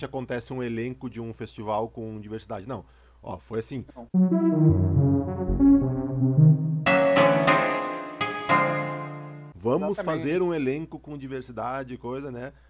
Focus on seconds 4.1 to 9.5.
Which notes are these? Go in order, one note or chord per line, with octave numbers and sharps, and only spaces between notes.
F#3
E4
D#3
F#2
C#3
F#3
F#1
C#4
C3
C3
D#3
F#3 A#3 C#4 C#5 E5
D3 E3 A3 B3 C#4 D5
C4 D4 D#4 F4 G#4 A#4
G#4
D3 F3 G#3 C4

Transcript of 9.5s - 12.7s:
vamos fazer um elenco com diversidade, coisa, né?